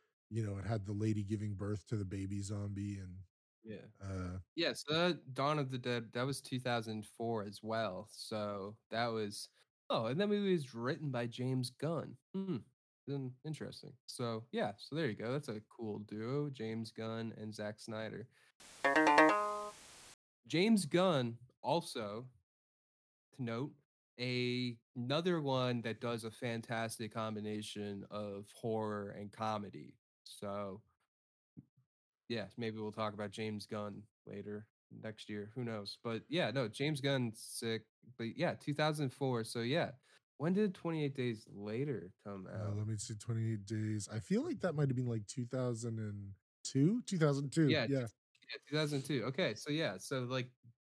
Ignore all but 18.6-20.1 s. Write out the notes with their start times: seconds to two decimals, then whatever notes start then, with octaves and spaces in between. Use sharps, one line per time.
18.84 C#3
18.96 D#3
19.07 D3
19.18 D#3
19.29 G#3